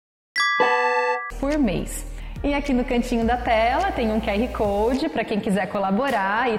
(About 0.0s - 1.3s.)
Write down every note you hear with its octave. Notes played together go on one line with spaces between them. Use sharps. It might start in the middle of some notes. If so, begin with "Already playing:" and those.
D6 G#6 B6
B4 F#5 A5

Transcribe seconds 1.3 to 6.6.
por mês. E aqui no cantinho da tela tem um QR Code para quem quiser colaborar e